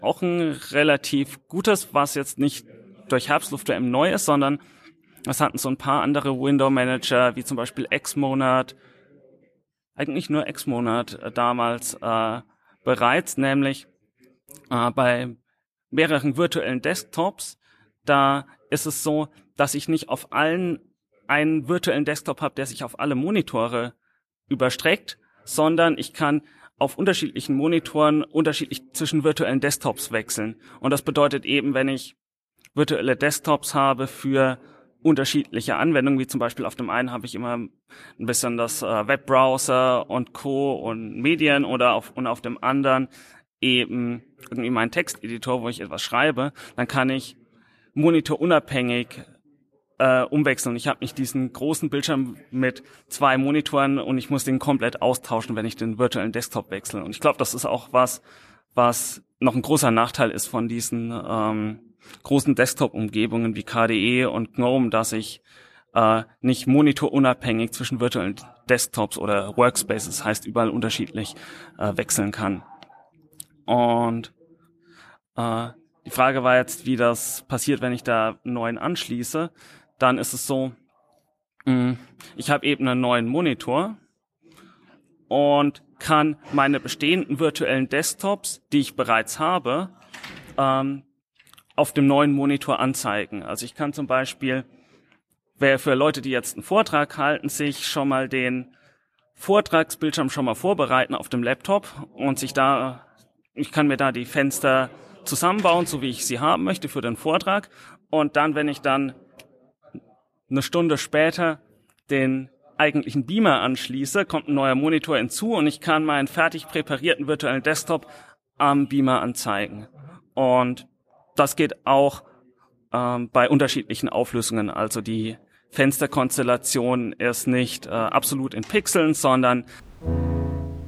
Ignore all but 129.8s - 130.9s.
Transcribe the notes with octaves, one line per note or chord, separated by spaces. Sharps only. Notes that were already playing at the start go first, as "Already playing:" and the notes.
E2 C#3